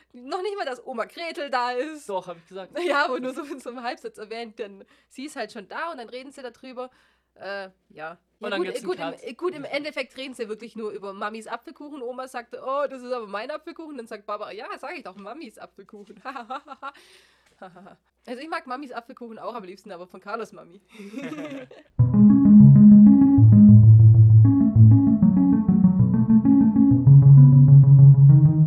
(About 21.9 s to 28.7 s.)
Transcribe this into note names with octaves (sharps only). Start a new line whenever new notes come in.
B2
G#3
C#4
G#3
C#3
G#3
G#3
C#4
C#4
A2
G#3
A2
A2
A2
A2
A2
C#4
A3
A2
C#4
A3
F#3
C#4
A3
F#3
F#3
B2
A3
A3
C#4
A3
C#4
B2
C#3
C#3
B3
C#3
C#3
C#3
C#3
C#3
D#3
D#3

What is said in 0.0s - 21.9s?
Noch nicht mal, dass Oma Gretel da ist. Doch, habe ich gesagt. Ja, aber nur so in so einem Halbsatz erwähnt, denn sie ist halt schon da und dann reden sie darüber. Äh, ja. Und ja, dann gut, gut, im, gut, im Endeffekt reden sie wirklich nur über Mamis Apfelkuchen. Oma sagte, oh, das ist aber mein Apfelkuchen. Dann sagt Barbara, ja, sag ich doch, Mamis Apfelkuchen. also ich mag Mamis Apfelkuchen auch am liebsten, aber von Carlos Mami.